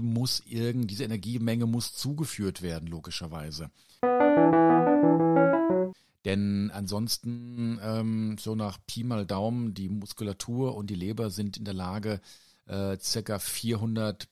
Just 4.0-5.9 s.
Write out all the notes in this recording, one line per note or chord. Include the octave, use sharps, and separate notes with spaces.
B3
D4
E3
E3
B3
D4
E3
E3
C#4
E4
F#3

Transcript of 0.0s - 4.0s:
muss irgend, diese Energiemenge muss zugeführt werden, logischerweise.